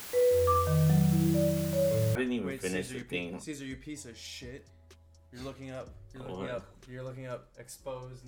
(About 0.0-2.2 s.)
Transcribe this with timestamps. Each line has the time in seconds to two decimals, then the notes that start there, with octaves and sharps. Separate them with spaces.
0.13 B4
0.31 F2
0.47 D6
0.67 D#3
0.90 F#3
1.12 E4
1.34 D5
1.73 C#5
1.91 A2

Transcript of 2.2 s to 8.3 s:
didn't even Wait, finish Caesar, the thing. Pi- Caesar, you piece of shit. You're looking up. You're looking What? up. You're looking up exposed